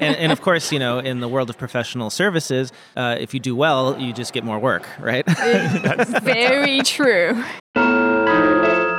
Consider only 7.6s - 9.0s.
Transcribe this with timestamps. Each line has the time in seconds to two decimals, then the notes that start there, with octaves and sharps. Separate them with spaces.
7.76 A2 B3 F4 C#5 A#5 F6 E7
8.27 F3 D#4 B5 D#6 G#6
8.63 A4 E5 E7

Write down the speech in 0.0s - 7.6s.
and, and, of course, you know, in the world of professional services, uh, if you do well, you just get more work, right? that's, very true.